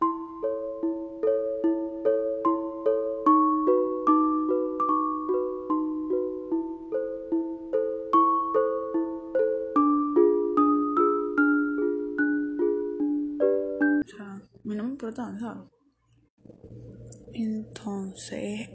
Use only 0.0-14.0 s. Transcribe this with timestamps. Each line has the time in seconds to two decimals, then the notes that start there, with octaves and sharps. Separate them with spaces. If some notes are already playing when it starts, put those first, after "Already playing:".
0.01 E4 C6
0.43 A4 C#5
0.83 E4
1.23 A4 C#5
1.64 E4
2.05 A4 C#5
2.45 E4 C6
2.86 A4 C#5
3.26 D#4 C#6
3.67 F#4 B4
4.07 D#4 D6
4.49 F#4 B4
4.80 D6
4.89 D#4 C#6
5.29 F#4
5.34 B4
5.70 D#4 C6
6.10 F#4 B4
6.52 E4
6.92 A4 C5
7.32 E4
7.73 A4 C5
8.13 E4 C#6
8.54 A4 C5
8.94 E4
9.35 A4 C5
9.76 D4 D6
10.16 F4 G#4
10.57 D4 D#6
10.97 F4 G#4 E6
11.38 D4 F6
11.78 F4 G#4
12.18 D4 F#6
12.59 F4 G#4
13.00 D4
13.40 G4 B4 D5
13.81 D4 G6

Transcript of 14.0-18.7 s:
o sea, a mí no me importa, ¿sabes? Entonces,